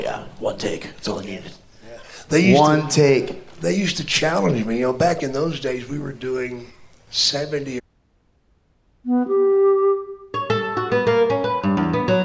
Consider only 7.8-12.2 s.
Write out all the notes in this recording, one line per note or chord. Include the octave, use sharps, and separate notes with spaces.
B3
G4
C#5
A4
F#4
B3
A#3
C#4
B4
G2
E2
B3
F#3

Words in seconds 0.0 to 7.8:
yeah, one take. That's all I needed. They used One to, take. they used to challenge me. You know, back in those days, we were doing 70